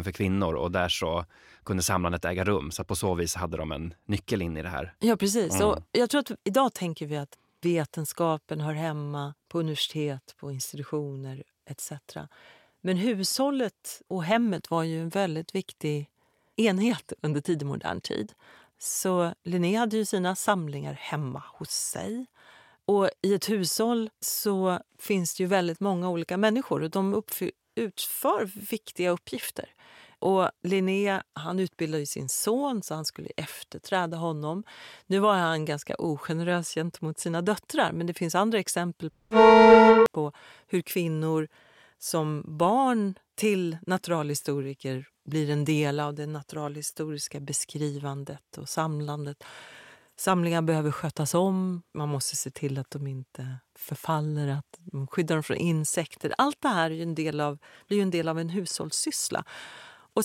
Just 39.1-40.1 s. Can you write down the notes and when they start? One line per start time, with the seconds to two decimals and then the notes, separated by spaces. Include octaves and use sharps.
39.34 A3 A#4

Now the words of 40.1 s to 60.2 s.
på hur kvinnor som barn till naturalhistoriker blir en del av det naturalhistoriska beskrivandet och samlandet. Samlingar behöver skötas om, man måste se till att de inte förfaller, att man skyddar dem från insekter. Allt det här är en del av, blir ju en del av en hushållssyssla. Och